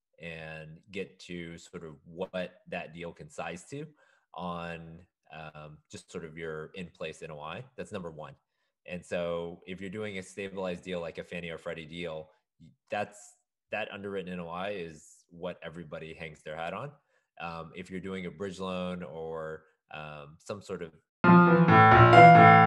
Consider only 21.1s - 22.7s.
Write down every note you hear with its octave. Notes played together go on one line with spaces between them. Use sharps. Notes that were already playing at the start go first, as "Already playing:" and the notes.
F3
E3
A2
A#1
E3 F5
A2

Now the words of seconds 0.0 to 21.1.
and get to sort of what that deal can size to on um, just sort of your in place NOI. That's number one. And so if you're doing a stabilized deal like a Fannie or Freddie deal, that's that underwritten NOI is what everybody hangs their hat on. Um, if you're doing a bridge loan or um, some sort of